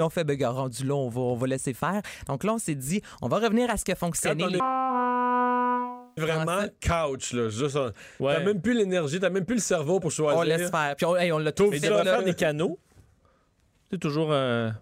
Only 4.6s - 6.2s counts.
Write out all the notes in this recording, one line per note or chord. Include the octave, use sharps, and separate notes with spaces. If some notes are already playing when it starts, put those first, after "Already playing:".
Already playing: C4
B3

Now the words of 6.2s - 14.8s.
vraiment couch, là, juste, on- Ouais. t'as même plus l'énergie, t'as même plus le cerveau pour choisir. On laisse faire. Puis on, hey, on l'a tout Mais fait. faire des canaux. C'est toujours un.